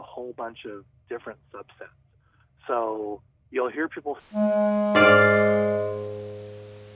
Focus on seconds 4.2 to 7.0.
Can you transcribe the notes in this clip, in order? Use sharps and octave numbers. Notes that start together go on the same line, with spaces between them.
G#3
G#2 D5 F5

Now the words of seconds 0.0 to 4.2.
whole bunch of different subsets. So you'll hear people